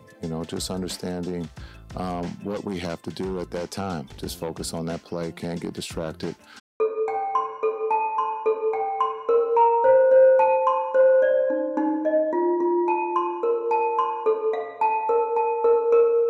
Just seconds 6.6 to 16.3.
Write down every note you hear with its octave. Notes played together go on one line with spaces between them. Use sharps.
A4
G5
C6
A4
A5
C6
A4
G5
C6
A#4
A#5
C5
C5
A5
C6
C5
D5
D#4
D#4
D#5
F4
F4
A5
C6
A#4
A5
C6
A4
F5
A5
A#4
A5
A#4
A#4